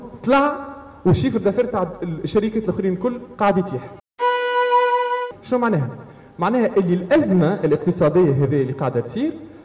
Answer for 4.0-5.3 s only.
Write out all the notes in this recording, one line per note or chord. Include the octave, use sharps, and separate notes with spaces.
B4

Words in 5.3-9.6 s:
شنو معناها؟ معناها اللي الأزمة الاقتصادية هذه اللي قاعدة تصير